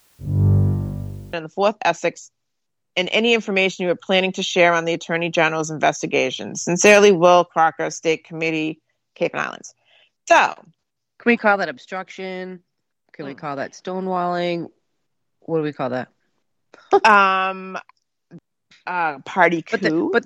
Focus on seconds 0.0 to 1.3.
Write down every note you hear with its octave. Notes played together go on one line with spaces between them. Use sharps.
G1 G2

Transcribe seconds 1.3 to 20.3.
in the 4th Essex and any information you are planning to share on the Attorney General's investigation. Sincerely, Will Crocker, State Committee, Cape and Islands. So, Can we call that obstruction? Can we call that stonewalling? What do we call that? um, uh, party coup. But, the, but